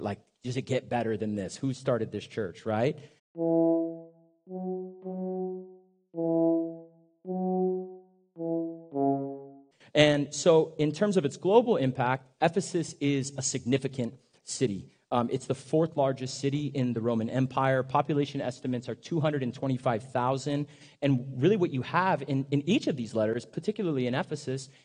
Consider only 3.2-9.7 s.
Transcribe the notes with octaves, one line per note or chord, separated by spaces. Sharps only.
E3
F#3
F#3
E3
F#3
E3
C#3